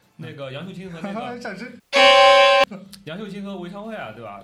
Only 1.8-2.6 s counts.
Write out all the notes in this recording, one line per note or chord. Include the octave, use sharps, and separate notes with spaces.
C4 C#5